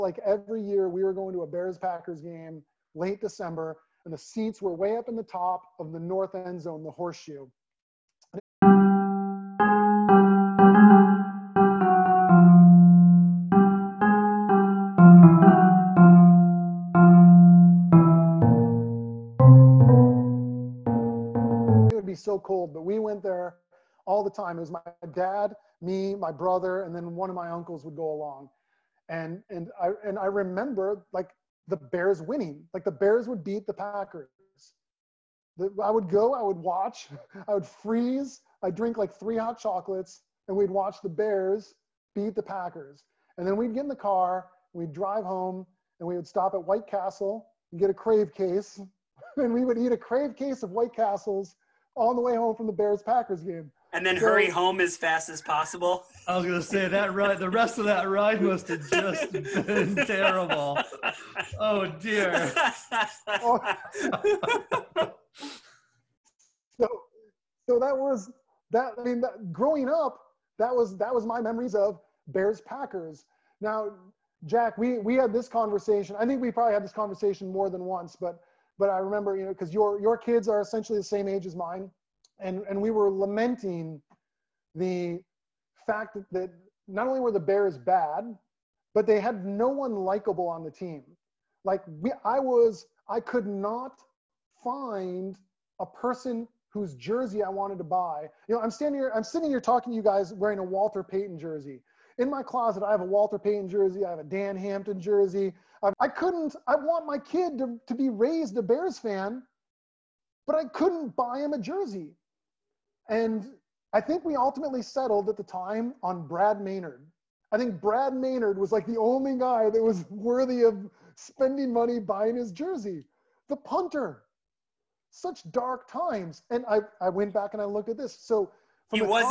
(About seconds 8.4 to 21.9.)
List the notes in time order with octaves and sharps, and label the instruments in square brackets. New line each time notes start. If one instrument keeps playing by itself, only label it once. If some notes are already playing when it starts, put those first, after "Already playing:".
[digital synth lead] G3
G#3
G3
G3
G#3
G3
G3
F#3
F#3
F3
G3
G#3
G3
F3
E3
G3
F#3
F3
F3
E3
A#2
C3
A#2
B2
A#2
A#2
A#2
A2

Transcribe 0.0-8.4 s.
like every year we were going to a Bears Packers game late December, and the seats were way up in the top of the north end zone, the horseshoe. And